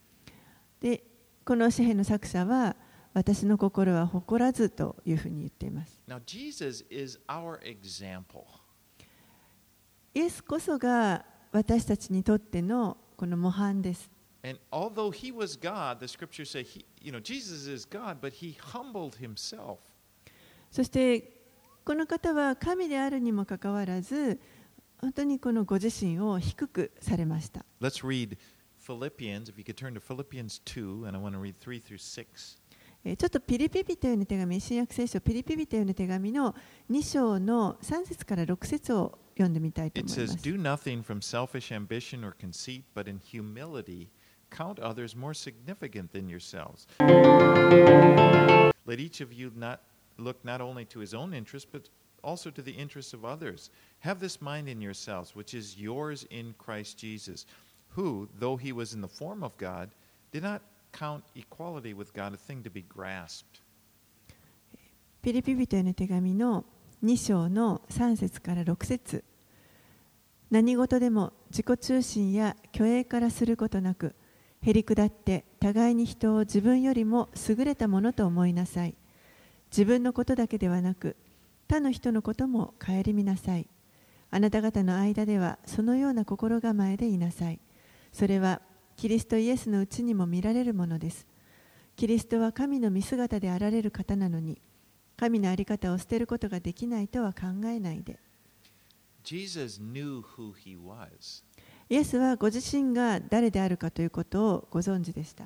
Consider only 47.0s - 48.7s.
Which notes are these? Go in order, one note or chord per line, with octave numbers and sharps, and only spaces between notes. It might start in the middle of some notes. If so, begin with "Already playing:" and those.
Already playing: D3 C4
F3
D4
F4
F4
F3
D3
F3
A3
F4
A3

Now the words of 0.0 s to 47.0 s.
で、この詩篇の作者は、私の心は誇らずというふうに言っています。Now, Jesus is our example. イエスこそが私たちにとってのこの模範です。And although he was God, the scriptures say, he, you know, Jesus is God, but he humbled himself. そして、この方は神であるにもかかわらず、本当にこのご自身を低くされました。Let's read Philippians. If you could turn to Philippians 2, and I want to read 3 through 6. えーちょっとピリピピというの手紙、新約聖書ピリピピというの手紙の 2章の3節から6節を読んでみたいと It 思いま says, す。Do nothing from selfish ambition or conceit, but in humility count others more significant than yourselves.